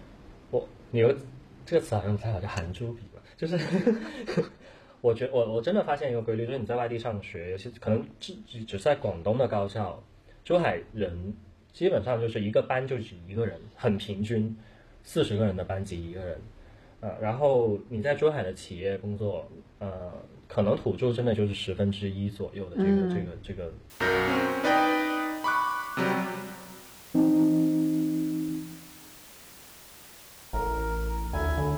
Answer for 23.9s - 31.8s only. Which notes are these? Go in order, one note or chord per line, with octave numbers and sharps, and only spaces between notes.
B1 F#2 F#3 A#4 G6 A#6
C4 C#4
D#4 B4 D5 D#5 G5
B5 C#6 D6 F#6
C3 F#3 G3
E3 C4 D#4
A1 A#4
D2 E4 G#5
D3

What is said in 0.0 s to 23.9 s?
我你有这个词好像不太好，叫含珠比吧，就是我觉我我真的发现一个规律，就是你在外地上学，尤其可能只只只在广东的高校，珠海人基本上就是一个班就只一个人，很平均，四十个人的班级一个人。呃，然后你在珠海的企业工作，呃，可能土著真的就是十分之一左右的这个、嗯这个这个